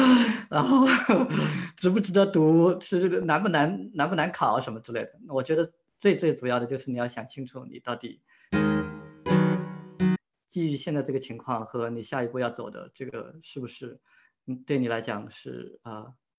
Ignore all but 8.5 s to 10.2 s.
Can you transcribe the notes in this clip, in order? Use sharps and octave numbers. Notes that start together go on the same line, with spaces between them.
D#2 D#3 G#3
D#3 F#3 D4 G#4 B4
D#3 F#3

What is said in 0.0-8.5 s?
然后值不值得读，是难不难，难不难考什么之类的。我觉得最最主要的就是你要想清楚，你到底